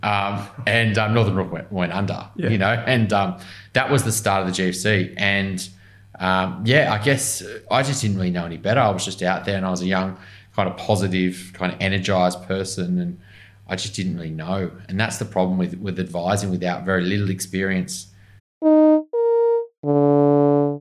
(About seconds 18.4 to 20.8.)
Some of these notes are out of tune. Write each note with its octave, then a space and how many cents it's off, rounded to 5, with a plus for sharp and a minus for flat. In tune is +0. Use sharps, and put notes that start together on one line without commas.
D#4 -10
A#4 -5
D3 -30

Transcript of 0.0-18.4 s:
Um, and um, Northern Rock went, went under, Yeah. you know, and um, that was the start of the GFC. And um, yeah, I guess I just didn't really know any better. I was just out there and I was a young, kind of positive, kind of energized person. And I just didn't really know. And that's the problem with, with advising without very little experience